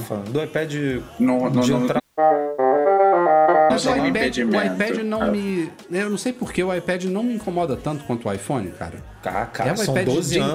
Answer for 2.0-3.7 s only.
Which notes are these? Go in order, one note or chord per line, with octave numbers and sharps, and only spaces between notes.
D#3
D3
C3
D3
G3
G3
F3
D#3
F3
D#3